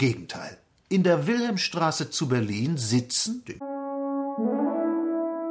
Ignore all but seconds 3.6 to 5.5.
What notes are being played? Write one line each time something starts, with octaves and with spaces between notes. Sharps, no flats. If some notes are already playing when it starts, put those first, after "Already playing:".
Already playing: C#4
A3
B3
C#4
D4
E4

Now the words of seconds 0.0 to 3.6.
Gegenteil. In der Wilhelmstraße zu Berlin sitzen, den